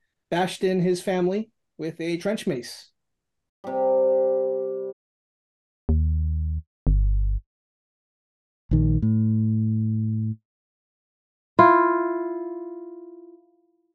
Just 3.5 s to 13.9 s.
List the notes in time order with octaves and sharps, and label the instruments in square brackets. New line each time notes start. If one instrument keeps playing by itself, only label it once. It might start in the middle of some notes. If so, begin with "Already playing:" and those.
[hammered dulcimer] C3 G3
[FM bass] D#2
G1
[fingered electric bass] A#1 D#3
A2
[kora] E4 F4